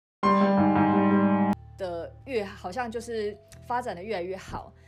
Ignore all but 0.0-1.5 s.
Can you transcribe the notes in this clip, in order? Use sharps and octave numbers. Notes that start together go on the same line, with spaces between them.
G3 C6
G3
G#2
G#2
G3
G3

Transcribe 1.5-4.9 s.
的越好像就是发展的越来越好。